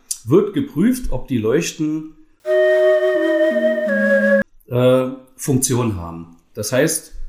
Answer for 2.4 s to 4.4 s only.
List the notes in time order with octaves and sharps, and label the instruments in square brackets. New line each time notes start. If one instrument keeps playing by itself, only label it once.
[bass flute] F#4 [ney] D#5
[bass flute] E4
A#3
[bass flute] G#3 [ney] C#5 D#5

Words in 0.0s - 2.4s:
wird geprüft, ob die Leuchten